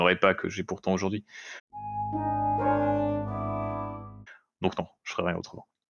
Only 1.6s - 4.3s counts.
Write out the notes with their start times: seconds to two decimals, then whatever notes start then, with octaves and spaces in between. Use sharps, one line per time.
1.73 G#1 G#5
2.13 D4 D#4 G#5
2.58 D4 A#4 C5 C#5
3.26 B3 D4 E4 D6